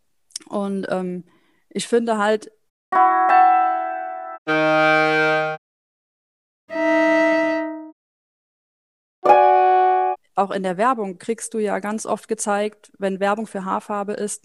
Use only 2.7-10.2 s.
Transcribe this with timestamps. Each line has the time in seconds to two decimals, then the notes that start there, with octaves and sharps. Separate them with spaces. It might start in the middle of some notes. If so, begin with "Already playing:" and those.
2.92 E4 F#4
3.29 E5 F#5 G5 A5
4.48 D#3
6.74 D#4 E5
9.25 F#4 D5 G#5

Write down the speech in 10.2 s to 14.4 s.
auch in der Werbung kriegst du ja ganz oft gezeigt, wenn Werbung für Haarfarbe ist,